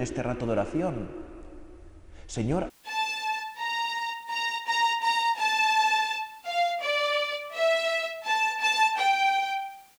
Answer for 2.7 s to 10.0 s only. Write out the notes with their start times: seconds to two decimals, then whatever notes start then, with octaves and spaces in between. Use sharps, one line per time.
2.86 A5
3.58 A#5
4.30 A#5
4.66 A#5
5.02 A#5
5.38 A5
6.45 F5
6.82 D5
7.53 E5
8.26 A5
8.61 A5
8.98 G5